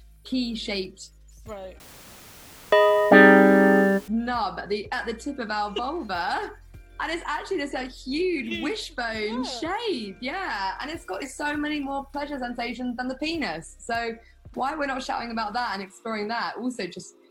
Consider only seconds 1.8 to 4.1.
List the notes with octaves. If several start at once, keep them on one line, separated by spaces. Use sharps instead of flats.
G#4 D#5 B5
G3 C4 D#4 G#4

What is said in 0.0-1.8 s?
pea-shaped Right.